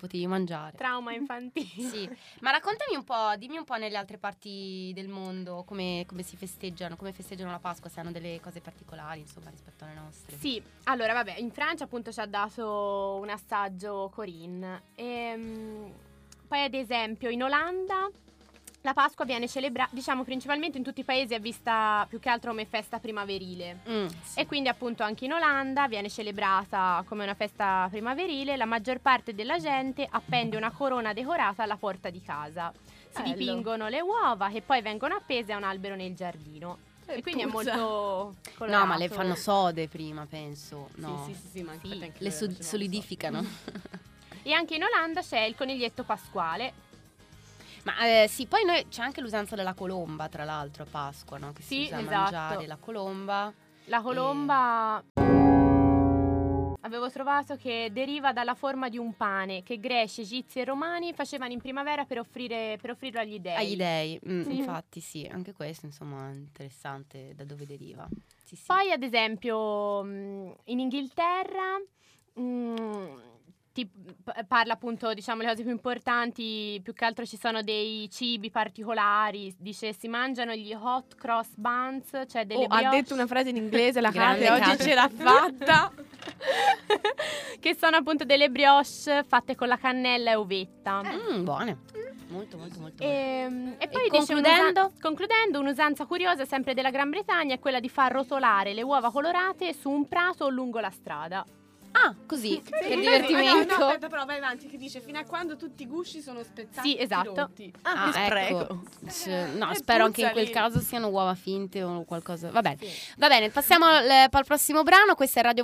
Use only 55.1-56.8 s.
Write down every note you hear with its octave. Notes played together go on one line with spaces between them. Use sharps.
F1 B1 F2 C#3 B3 C#4 G4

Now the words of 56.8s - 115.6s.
avevo trovato che deriva dalla forma di un pane che greci, egizi e romani facevano in primavera per, offrire, per offrirlo agli dei. Agli dei, mm, Sì. infatti sì, anche questo insomma è interessante da dove deriva. Sì, sì. Poi, ad esempio, mh, in Inghilterra mh, ti parla appunto, diciamo, le cose più importanti. Più che altro ci sono dei cibi particolari. Dice si mangiano gli hot cross buns, cioè delle Oh, ha brioche. detto una frase in inglese, la Kate oggi ce l'ha fatta. che sono appunto delle brioche fatte con la cannella e uvetta. Mm, buone. Molto, molto, molto. buone. E, e poi E concludendo? un'usa- concludendo, un'usanza curiosa sempre della Gran Bretagna è quella di far rotolare le uova colorate su un prato o lungo la strada. Ah, così, per Sì, divertimento. No, no, aspetta, però vai avanti, che dice fino a quando tutti i gusci sono spezzati. Sì, esatto. rotti. Ah, che ecco. C- No, E spero anche in quel lì. caso siano uova finte o qualcosa. Va bene. Va bene, passiamo al, al prossimo brano. Questa è Radio